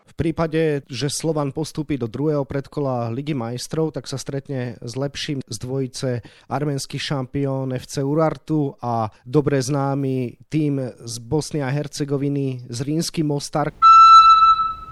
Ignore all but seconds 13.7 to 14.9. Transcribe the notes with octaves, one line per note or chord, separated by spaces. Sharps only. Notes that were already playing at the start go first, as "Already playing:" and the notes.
E6